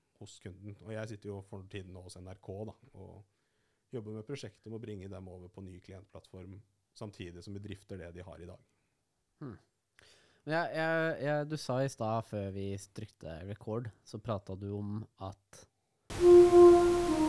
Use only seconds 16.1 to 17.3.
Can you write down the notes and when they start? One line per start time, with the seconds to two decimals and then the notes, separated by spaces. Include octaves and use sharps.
16.19 F4
16.48 F4
17.07 D#4